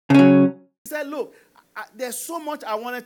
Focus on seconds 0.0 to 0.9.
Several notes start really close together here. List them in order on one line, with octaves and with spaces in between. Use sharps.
C#3 C#4 F#3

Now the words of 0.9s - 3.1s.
said, Look, I, there's so much I wanted